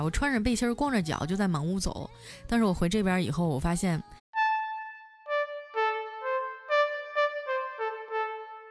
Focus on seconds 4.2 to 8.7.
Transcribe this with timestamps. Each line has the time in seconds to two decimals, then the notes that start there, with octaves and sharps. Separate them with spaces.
4.36 A5
5.29 D5
5.76 A4
6.23 C5
6.70 D5
7.16 D5
7.48 C5
7.80 A4
8.11 A4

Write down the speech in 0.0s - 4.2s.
我穿着背心儿，光着脚就在满屋走。但是我回这边以后，我发现，